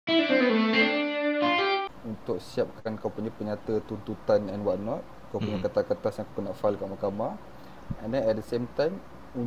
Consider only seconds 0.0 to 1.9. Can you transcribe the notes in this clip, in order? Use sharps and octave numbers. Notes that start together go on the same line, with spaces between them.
E4
D4
C4
B3
A3
C4
D4
F4
G4